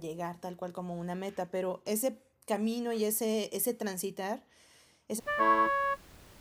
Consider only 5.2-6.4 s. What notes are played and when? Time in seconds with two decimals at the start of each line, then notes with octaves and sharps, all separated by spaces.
5.27 D5
5.38 A3 E4 C#5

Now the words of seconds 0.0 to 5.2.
llegar tal cual como una meta, pero ese camino y ese, ese transitar es